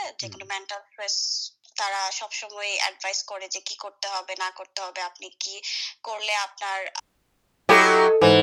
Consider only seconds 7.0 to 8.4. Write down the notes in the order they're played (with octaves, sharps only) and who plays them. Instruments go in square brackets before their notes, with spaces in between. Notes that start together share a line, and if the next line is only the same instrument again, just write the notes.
[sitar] F#3 E4 G4 [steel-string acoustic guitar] A4 D#5
[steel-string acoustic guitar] G#2 [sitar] E3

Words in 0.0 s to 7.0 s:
যে কোনো মেন্টাল স্ট্রেস তারা সবসময় অ্যাডভাইস করে যে কি করতে হবে না করতে হবে আপনি কি করলে আপনার